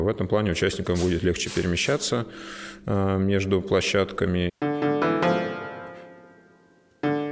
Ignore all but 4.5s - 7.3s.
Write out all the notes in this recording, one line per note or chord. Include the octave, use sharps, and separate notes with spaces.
D3
D3
E3
F3
D3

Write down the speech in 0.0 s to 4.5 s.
в этом плане участникам будет легче перемещаться э, между площадками